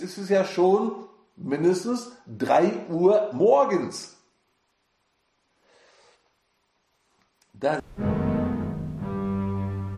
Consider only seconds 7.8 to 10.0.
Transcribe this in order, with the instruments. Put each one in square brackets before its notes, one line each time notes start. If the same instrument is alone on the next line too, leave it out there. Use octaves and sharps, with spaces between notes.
[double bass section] F1 F#2 D#3 G#3 A3 B3
G2 G3